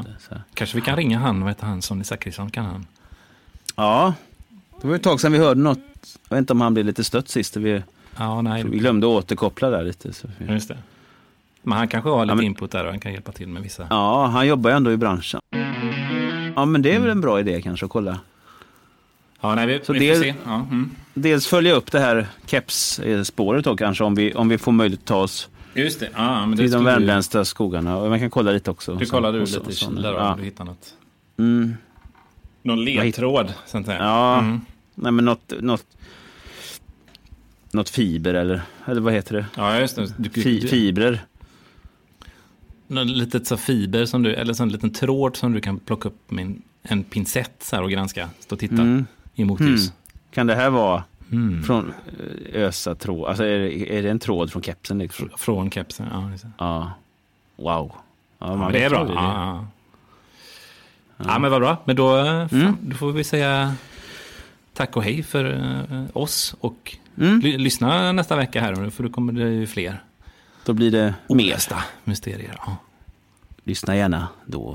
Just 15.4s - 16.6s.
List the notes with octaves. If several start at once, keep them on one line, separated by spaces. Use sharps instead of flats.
C#3 A#3
B2
A#3
C#3
D#3 B3
E3